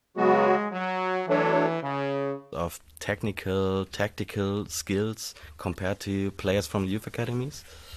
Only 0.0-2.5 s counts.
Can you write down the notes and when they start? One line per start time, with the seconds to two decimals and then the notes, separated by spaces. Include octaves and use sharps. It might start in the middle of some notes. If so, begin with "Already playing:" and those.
0.17 C#3 F#3 G#3 B3 F#4
0.72 F#3
1.28 E3 F#3 A3 D4 A4 C#5
1.83 C#3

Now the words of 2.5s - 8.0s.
of technical, tactical skills compared to players from youth academies?